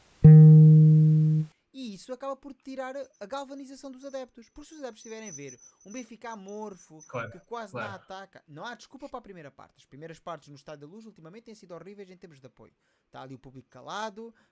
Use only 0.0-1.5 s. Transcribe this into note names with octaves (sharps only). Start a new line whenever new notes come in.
D#3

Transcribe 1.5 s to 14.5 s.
E isso acaba por tirar a- galvanização dos adeptos. Porque se os adeptos estiverem a ver um Benfica amorfo, Claro, que quase não claro. ataca, não há desculpa para a primeira parte. As primeiras partes no Estádio da Luz ultimamente têm sido horríveis em termos de apoio. Está ali o público calado,